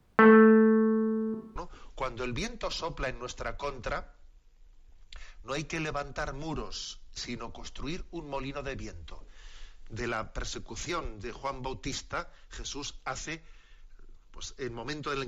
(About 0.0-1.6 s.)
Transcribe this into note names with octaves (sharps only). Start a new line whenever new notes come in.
A3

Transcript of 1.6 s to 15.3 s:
¿no? Cuando el viento sopla en nuestra contra, no hay que levantar muros, sino construir un molino de viento. De la persecución de Juan Bautista, Jesús hace pues el momento en el